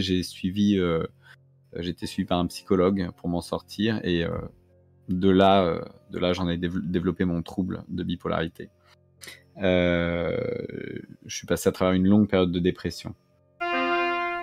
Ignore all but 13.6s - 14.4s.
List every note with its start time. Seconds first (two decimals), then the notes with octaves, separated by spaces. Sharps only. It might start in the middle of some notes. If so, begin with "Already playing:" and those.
Already playing: F4
13.71 F3 C4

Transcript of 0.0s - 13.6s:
J'ai suivi, euh, été suivi par un psychologue pour m'en sortir et de là, de là, j'en ai développé mon trouble de bipolarité. je suis passé à travers une longue période de dépression.